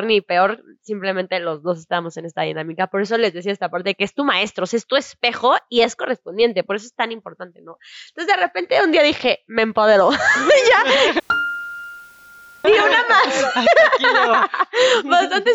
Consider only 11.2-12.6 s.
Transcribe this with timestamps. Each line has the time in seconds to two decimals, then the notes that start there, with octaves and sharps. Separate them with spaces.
11.30 F6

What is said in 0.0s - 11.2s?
ni peor, simplemente los dos estamos en esta dinámica. Por eso les decía esta parte de que es tu maestro, es tu espejo y es correspondiente, por eso es tan importante, ¿no? Entonces de repente un día dije, me empoderó, ya,